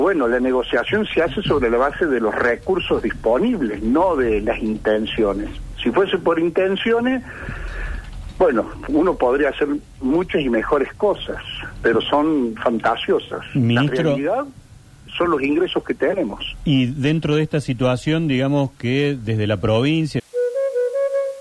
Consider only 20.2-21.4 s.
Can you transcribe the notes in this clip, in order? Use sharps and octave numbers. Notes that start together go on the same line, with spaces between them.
B4
C#5
B4
C#5
C#5